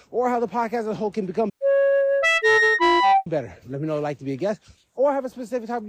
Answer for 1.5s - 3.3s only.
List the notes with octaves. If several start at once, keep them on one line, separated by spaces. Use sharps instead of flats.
C#5
E5
A4 A#6
A4
F4 B5
G5